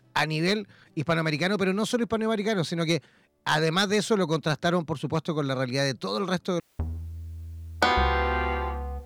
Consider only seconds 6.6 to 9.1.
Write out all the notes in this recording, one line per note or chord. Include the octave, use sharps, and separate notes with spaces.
E2
B2 F3 B3 G4
C#2